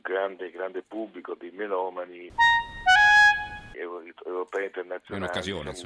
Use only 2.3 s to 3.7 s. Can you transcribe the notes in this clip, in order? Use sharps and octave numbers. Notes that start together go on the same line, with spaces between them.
A#5
F#5
G#5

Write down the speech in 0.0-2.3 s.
grande, grande pubblico di melomani